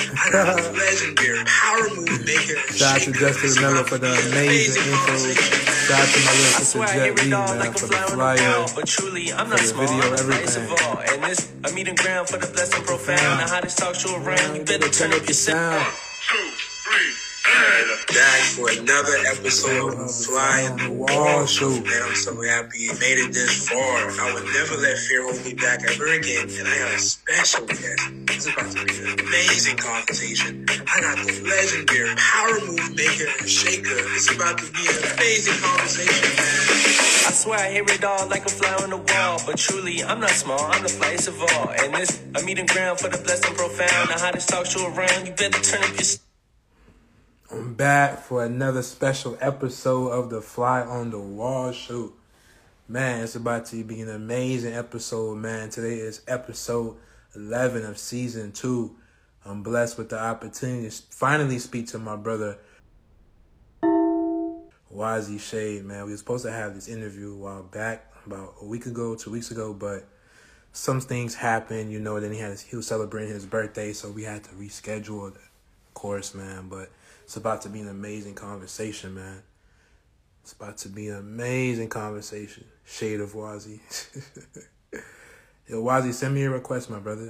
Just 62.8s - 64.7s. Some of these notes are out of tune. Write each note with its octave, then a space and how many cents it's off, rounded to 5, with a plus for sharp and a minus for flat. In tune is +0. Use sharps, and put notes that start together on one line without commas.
E4 -5 G4 +0 F5 -40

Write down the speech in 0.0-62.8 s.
I got the legendary power move maker and Shout out to shaker. Justin It's Mello about for the be amazing intro. conversation, man. Shout out to my little I sister Jet Lee, man, like for the on the flyer. wall. But truly, I'm not the small, video, I'm of everything. all. And this a meeting ground for the blessed and profound. The hottest talk show around. You better turn up your sound. sound. two, three, and Back for another episode of Fly in the Wall show. Man, I'm so happy we made it this far. I would never let fear hold me back ever again. And I got a special guest. Is about to be an amazing conversation. I got the legendary power move maker and shaker. It's about to be an amazing conversation, man. I swear I hear it all like a fly on the wall. But truly, I'm not small, I'm the flyest of all. And this a meeting ground for the blessed and profound. The hottest talk show around. You better turn up your. I'm back for another special episode of the Fly on the Wall show. Man, it's about to be an amazing episode, man. Today is episode 11 of season 2. I'm blessed with the opportunity to finally speak to my brother,